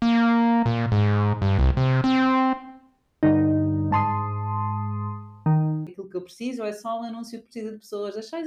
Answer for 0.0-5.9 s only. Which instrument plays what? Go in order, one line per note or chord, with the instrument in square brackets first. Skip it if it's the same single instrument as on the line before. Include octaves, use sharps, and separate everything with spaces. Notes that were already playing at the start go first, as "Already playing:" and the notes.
[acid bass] A#3
A#2
G#2
G2
C2
C3
C4
[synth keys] G2 D3 D#4
G#2 A5 C6 D#6
D#3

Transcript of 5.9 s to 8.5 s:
aquilo que eu preciso, ou é só um anúncio que precisa de pessoas das, 6